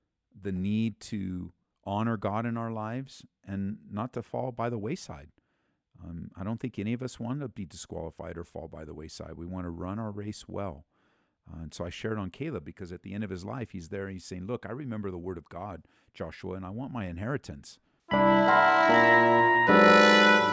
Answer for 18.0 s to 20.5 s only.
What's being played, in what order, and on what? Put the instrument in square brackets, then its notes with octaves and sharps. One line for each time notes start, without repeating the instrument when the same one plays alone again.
[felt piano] C2 [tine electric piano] D4 B5 [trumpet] E4
[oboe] A#4 [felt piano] E5 F#5 C6
[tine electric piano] A#2 [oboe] A#5
[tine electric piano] G#2 [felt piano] F#3 D4 G4 [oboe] A4 [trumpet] B4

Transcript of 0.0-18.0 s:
the need to honor God in our lives and not to fall by the wayside. Um, I don't think any of us want to be disqualified or fall by the wayside. We want to run our race well. Uh, and so I shared on Caleb because at the end of his life, he's there. He's saying, Look, I remember the word of God, Joshua, and I want my inheritance.